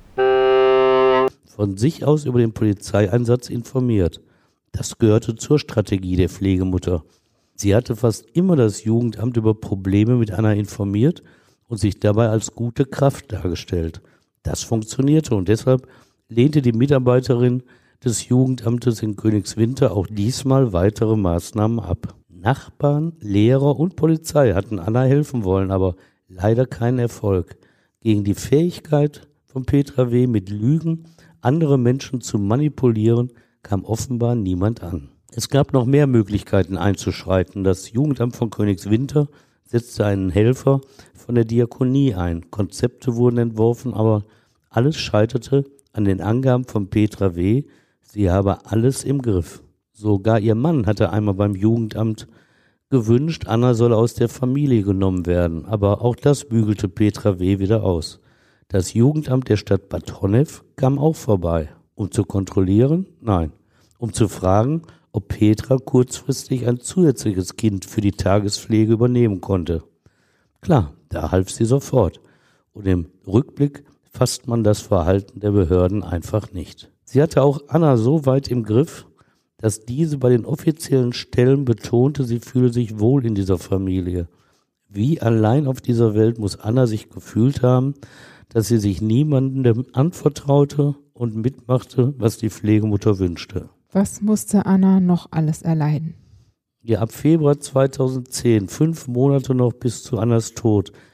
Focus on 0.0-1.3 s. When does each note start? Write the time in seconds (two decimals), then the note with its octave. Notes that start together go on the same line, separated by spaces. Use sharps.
0.18 C3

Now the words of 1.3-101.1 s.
von sich aus über den Polizeieinsatz informiert. Das gehörte zur Strategie der Pflegemutter. Sie hatte fast immer das Jugendamt über Probleme mit Anna informiert und sich dabei als gute Kraft dargestellt. Das funktionierte und deshalb lehnte die Mitarbeiterin des Jugendamtes in Königswinter auch diesmal weitere Maßnahmen ab. Nachbarn, Lehrer und Polizei hatten Anna helfen wollen, aber leider keinen Erfolg. Gegen die Fähigkeit von Petra W. mit Lügen andere Menschen zu manipulieren, kam offenbar niemand an. Es gab noch mehr Möglichkeiten einzuschreiten. Das Jugendamt von Königswinter setzte einen Helfer von der Diakonie ein. Konzepte wurden entworfen, aber alles scheiterte an den Angaben von Petra W. Sie habe alles im Griff. Sogar ihr Mann hatte einmal beim Jugendamt gewünscht, Anna solle aus der Familie genommen werden, aber auch das bügelte Petra W. wieder aus. Das Jugendamt der Stadt Bad Honnef kam auch vorbei. Um zu kontrollieren? Nein. Um zu fragen, ob Petra kurzfristig ein zusätzliches Kind für die Tagespflege übernehmen konnte. Klar, da half sie sofort. Und im Rückblick fasst man das Verhalten der Behörden einfach nicht. Sie hatte auch Anna so weit im Griff, dass diese bei den offiziellen Stellen betonte, sie fühle sich wohl in dieser Familie. Wie allein auf dieser Welt muss Anna sich gefühlt haben, dass sie sich niemandem anvertraute und mitmachte, was die Pflegemutter wünschte. Was musste Anna noch alles erleiden? Ja, ab Februar 2010, fünf Monate noch bis zu Annas Tod,